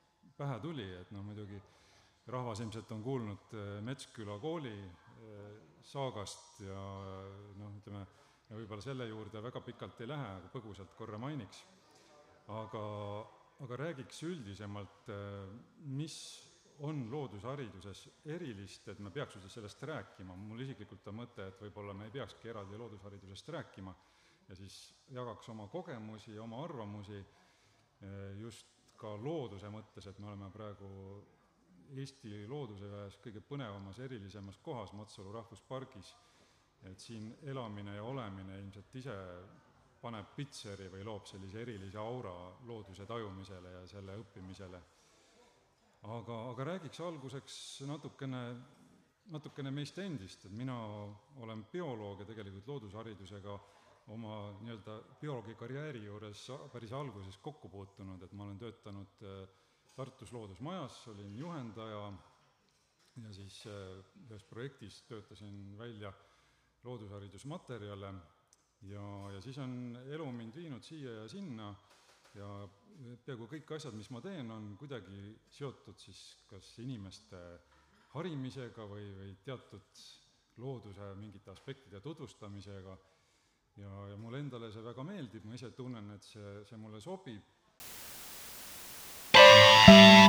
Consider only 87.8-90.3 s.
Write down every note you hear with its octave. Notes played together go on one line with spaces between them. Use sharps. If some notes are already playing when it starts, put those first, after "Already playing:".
C5 D5 A5 B5
G3 E5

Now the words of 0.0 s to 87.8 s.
pähe tuli, et noh, muidugi rahvas ilmselt on kuulnud Metsküla kooli saagast ja noh, ütleme, ja võib-olla selle juurde väga pikalt ei lähe, aga põgusalt korra mainiks. aga, aga räägiks üldisemalt, mis on loodushariduses erilist, et me peaks üldse sellest rääkima, mul isiklikult on mõte, et võib-olla me ei peakski eraldi loodusharidusest rääkima ja siis jagaks oma kogemusi, oma arvamusi just ka looduse mõttes, et me oleme praegu Eesti looduse ühes kõige põnevamas, erilisemas kohas, Matsalu rahvuspargis et siin elamine ja olemine ilmselt ise paneb pitseri või loob sellise erilise aura looduse tajumisele ja selle õppimisele. aga, aga räägiks alguseks natukene, natukene meist endist, et mina olen bioloog ja tegelikult loodusharidusega oma nii-öelda bioloogi karjääri juures päris alguses kokku puutunud, et ma olen töötanud äh, Tartus Loodusmajas, olin juhendaja ja siis äh, ühes projektis töötasin välja äh, loodusharidusmaterjale. Ja, ja siis on elu mind viinud siia ja sinna ja peaaegu kõik asjad, mis ma teen, on kuidagi seotud siis kas inimeste harimisega või, või teatud looduse mingite aspektide tutvustamisega. Ja, ja mulle endale see väga meeldib, ma ise tunnen, et see, see mulle sobib.